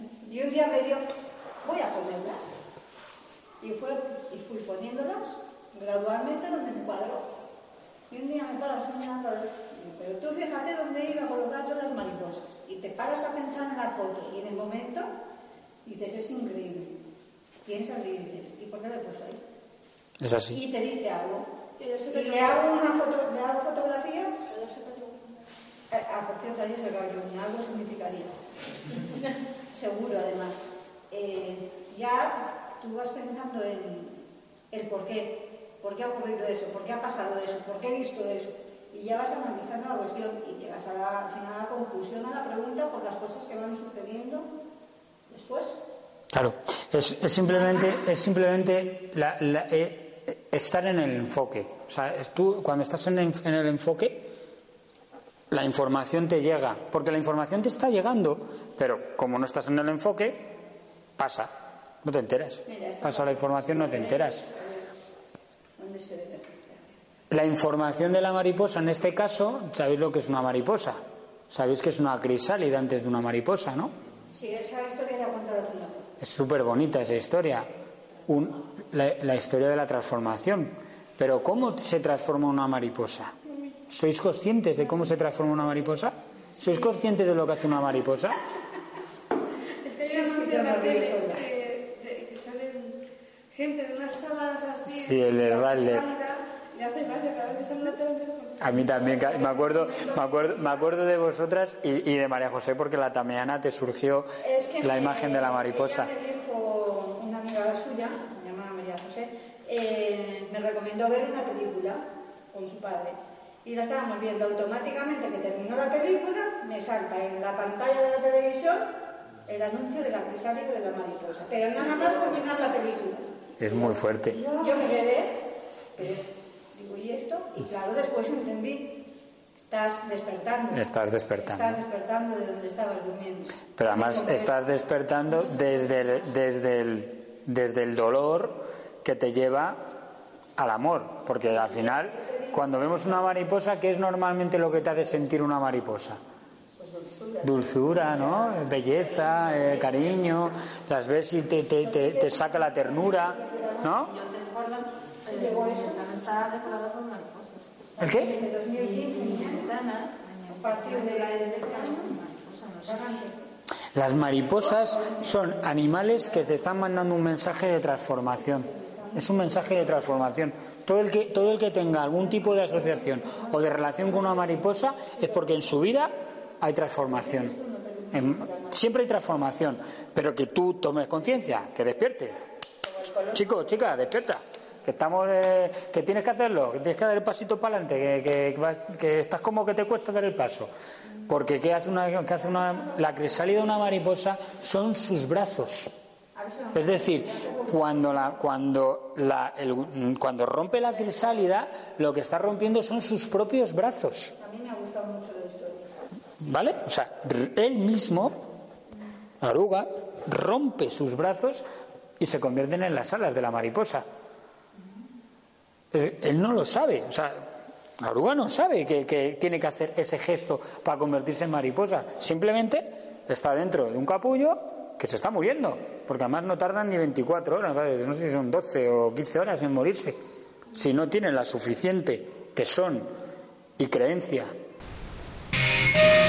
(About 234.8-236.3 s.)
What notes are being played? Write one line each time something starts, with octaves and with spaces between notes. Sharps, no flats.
C3 D#4
B2 F3 D#5